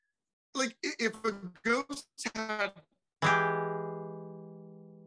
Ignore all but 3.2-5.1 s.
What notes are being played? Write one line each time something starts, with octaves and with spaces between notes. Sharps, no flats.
E3 G#3 G4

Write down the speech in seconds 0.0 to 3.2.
like if a ghost had